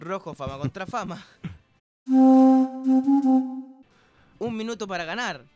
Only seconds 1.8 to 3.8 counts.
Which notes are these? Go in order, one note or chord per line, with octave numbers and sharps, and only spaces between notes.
C4
C4
C#4
C4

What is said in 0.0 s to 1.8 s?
Rojo, Fama contra Fama.